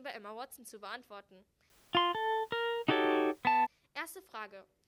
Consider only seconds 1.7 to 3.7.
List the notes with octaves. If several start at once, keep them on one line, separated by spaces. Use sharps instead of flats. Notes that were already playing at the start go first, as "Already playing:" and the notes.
F4 C6
A4
A#4
D#4 F#4 G4 A4 C#5
B3 A5